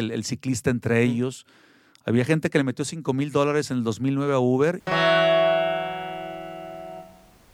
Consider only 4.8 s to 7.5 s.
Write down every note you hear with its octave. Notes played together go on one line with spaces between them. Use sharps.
E3 F#3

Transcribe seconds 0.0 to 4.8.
el, el ciclista entre Mm. ellos. Había gente que le metió 5 mil dólares en el 2009 a Uber